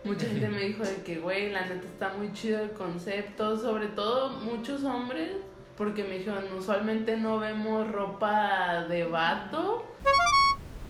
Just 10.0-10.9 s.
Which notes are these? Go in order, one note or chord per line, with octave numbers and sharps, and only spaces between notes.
C#5
C#6
F5
D6
C#6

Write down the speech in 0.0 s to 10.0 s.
mucha gente me dijo de que, güey, la neta está muy chido el concepto, sobre todo muchos hombres, porque me dijeron, usualmente no vemos ropa de vato